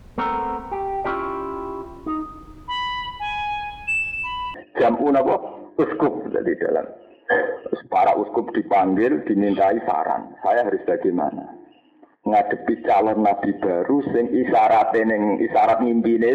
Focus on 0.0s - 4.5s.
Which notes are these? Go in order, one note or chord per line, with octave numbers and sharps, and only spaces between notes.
A3 B3 C4 A#4
G4
C#4 E4 F4 G4 D5
D#4
B5
G#5
E7
B5